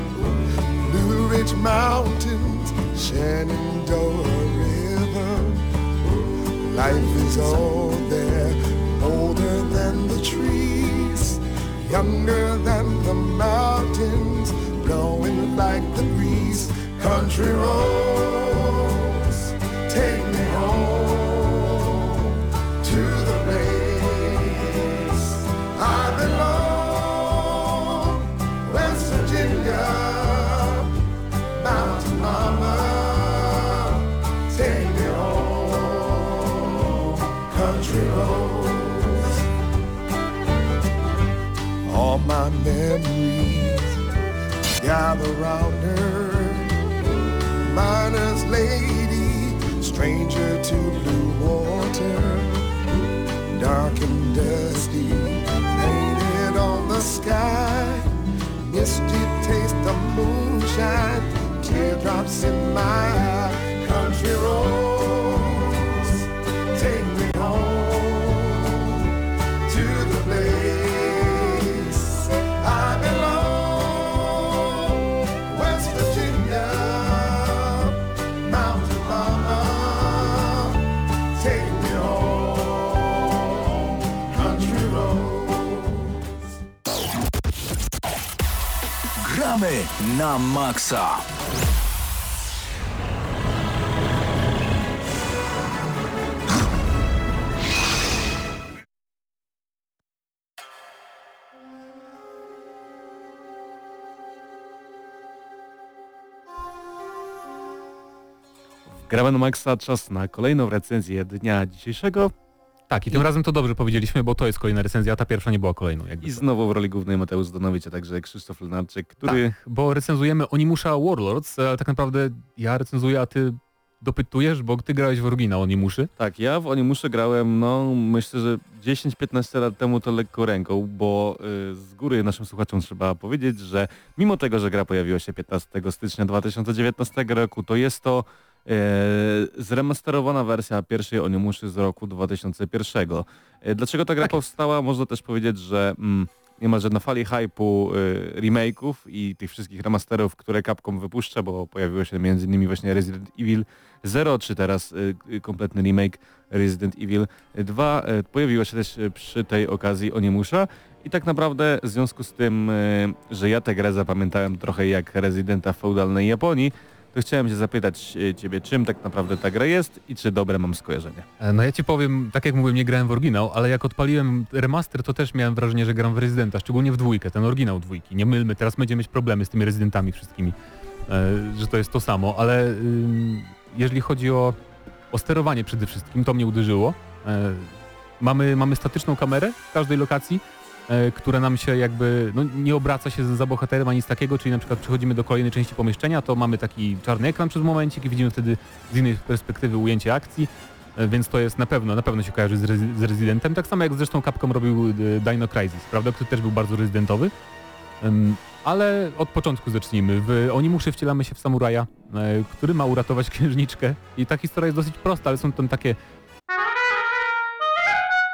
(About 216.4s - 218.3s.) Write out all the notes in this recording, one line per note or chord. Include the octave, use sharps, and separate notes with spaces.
F#4
G#4
A#4
B4
G#4
A#4
B4
A#4
D#5
F5
G#5
F#5
F#5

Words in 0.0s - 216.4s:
Blue Ridge Mountains, Shenandoah River. Life is all there, older than the trees, younger than the mountains, blowing like the breeze. Country roads, take me home to the place I belong. West Virginia, Mountain Mama, take me home. Country roads, all my memories gather round her. Miner's lady, stranger to blue water dark and dusty, painted on the sky. Misty taste of moonshine, teardrops in my. Country roads, na maksa. Gramy na Maxa, czas na kolejną recenzję dnia dzisiejszego. Tak, i tym razem to dobrze powiedzieliśmy, bo to jest kolejna recenzja, a ta pierwsza nie była kolejną. Jakby I znowu w roli głównej Mateusz Zdanowicz, a także Krzysztof Lenarczyk, który... Tak, bo recenzujemy Onimusza Warlords, ale tak naprawdę ja recenzuję, a ty dopytujesz, bo ty grałeś w oryginał Onimuszy. Tak, ja w Onimusze grałem, no myślę, że 10-15 lat temu to lekko ręką, bo y, z góry naszym słuchaczom trzeba powiedzieć, że mimo tego, że gra pojawiła się 15 stycznia 2019 roku, to jest to zremasterowana wersja pierwszej Onimuszy z roku 2001. E, dlaczego ta gra powstała? Można też powiedzieć, że mm, niemalże na fali hypu y, remake'ów i tych wszystkich remasterów, które Capcom wypuszcza, bo pojawiło się m.in. właśnie Resident Evil 0, czy teraz y, kompletny remake Resident Evil 2. Y, pojawiła się też przy tej okazji Onimusza i tak naprawdę w związku z tym, y, że ja tę grę zapamiętałem trochę jak rezydenta feudalnej Japonii, to chciałem się zapytać y, Ciebie, czym tak naprawdę ta gra jest i czy dobre mam skojarzenie. E, No ja ci powiem, tak jak mówiłem, nie grałem w oryginał, ale jak odpaliłem remaster, to też miałem wrażenie, że gram w Rezydenta, szczególnie w dwójkę, ten oryginał dwójki. Nie mylmy, teraz będziemy mieć problemy z tymi rezydentami wszystkimi, e, że to jest to samo, ale jeżeli chodzi o, o sterowanie przede wszystkim, to mnie uderzyło. E, mamy, mamy statyczną kamerę w każdej lokacji, e, która nam się jakby no, nie obraca się za bohaterem ani nic takiego, czyli na przykład przechodzimy do kolejnej części pomieszczenia, to mamy taki czarny ekran przez momencik i widzimy wtedy z innej perspektywy ujęcie akcji, e, więc to jest na pewno, na pewno się kojarzy z, Rezi- z tak samo jak zresztą Capcom robił e, Dino Crisis, prawda, który też był bardzo rezydentowy. Ale od początku zacznijmy. W Onimuszy wcielamy się w samuraja, który ma uratować księżniczkę i ta historia jest dosyć prosta, ale są tam takie